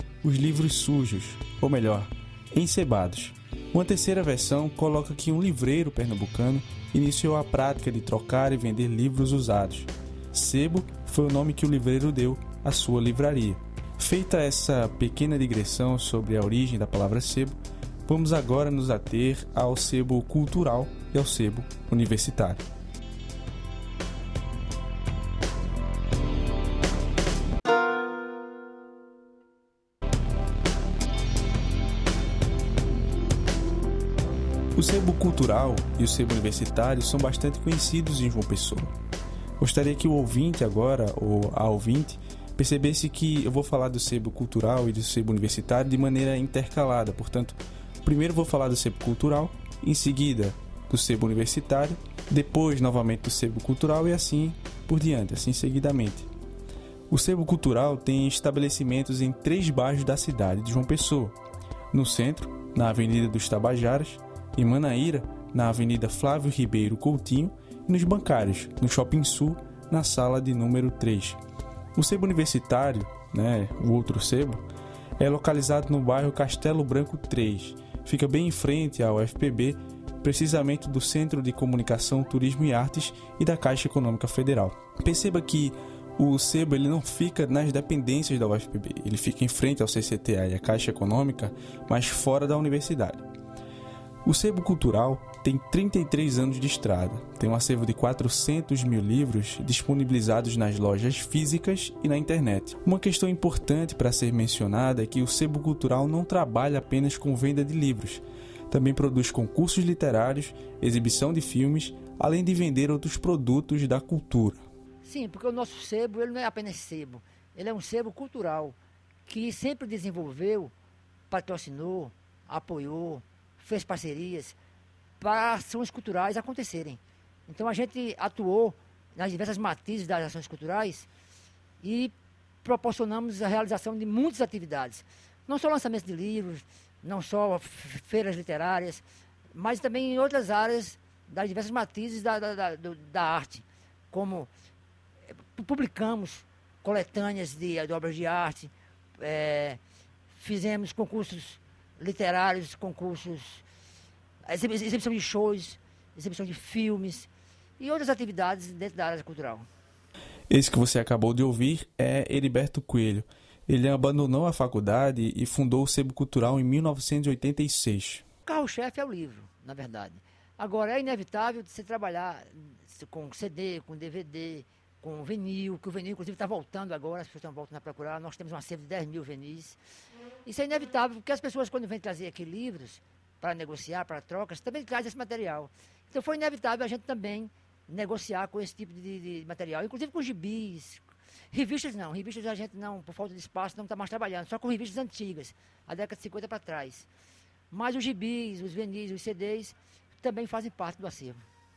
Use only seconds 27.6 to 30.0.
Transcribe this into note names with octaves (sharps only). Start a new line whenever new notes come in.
B3 F4 A#4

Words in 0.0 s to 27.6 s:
os livros sujos, ou melhor, encebados. Uma terceira versão coloca que um livreiro pernambucano iniciou a prática de trocar e vender livros usados. Sebo foi o nome que o livreiro deu à sua livraria. Feita essa pequena digressão sobre a origem da palavra sebo, vamos agora nos ater ao sebo cultural e ao sebo universitário.